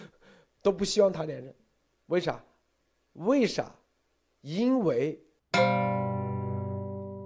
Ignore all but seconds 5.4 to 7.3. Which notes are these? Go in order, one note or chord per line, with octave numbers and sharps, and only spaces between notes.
G2 B2 G3 C5 F5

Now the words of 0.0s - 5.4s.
都不希望他连任，为啥？为啥？因为